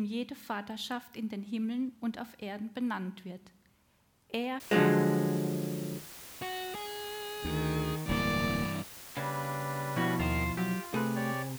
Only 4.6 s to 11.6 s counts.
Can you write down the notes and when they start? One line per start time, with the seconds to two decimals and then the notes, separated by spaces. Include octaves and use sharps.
4.71 D3 F3 F#3 G#3
6.42 F#4
6.75 G#4
7.45 D2 D#3
8.09 D1 G2 E3 A#3 D5
9.17 C#3 G3 A#3 D4 B4
9.96 B2 F3 C#4 E4 F#4
10.20 D#2 D#3 F4 A#4 C5
10.57 F#3 F4 G4
10.94 C3 A3 G#4 B4
11.16 G4 C#5 D5